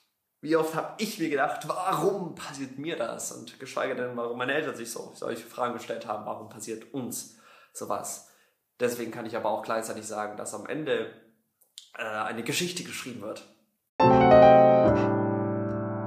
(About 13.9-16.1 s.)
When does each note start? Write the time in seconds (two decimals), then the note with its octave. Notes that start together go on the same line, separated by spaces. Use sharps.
14.00 C3 F#3 A3 C4 A5
14.10 G5
14.21 F#5
14.31 D#5
14.42 G5
14.84 A2 G3 D4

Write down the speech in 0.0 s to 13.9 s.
Wie oft habe ich mir gedacht, warum passiert mir das? Und geschweige denn, warum meine Eltern sich so solche Fragen gestellt haben, warum passiert uns sowas? Deswegen kann ich aber auch gleichzeitig sagen, dass am Ende äh, eine Geschichte geschrieben wird.